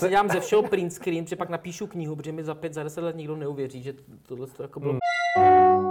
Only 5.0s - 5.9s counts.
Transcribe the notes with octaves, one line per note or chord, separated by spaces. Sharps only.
F5 B6
G2 F#4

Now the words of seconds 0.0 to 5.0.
se dělám ze všeho print screen, že pak napíšu knihu, protože mi za pět, za deset let nikdo neuvěří, že tohle to jako bylo hmm.